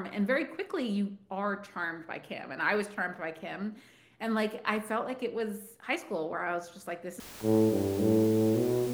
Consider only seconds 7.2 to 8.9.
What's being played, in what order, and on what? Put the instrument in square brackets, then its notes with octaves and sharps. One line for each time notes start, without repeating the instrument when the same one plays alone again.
[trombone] A2
G2
A2
B2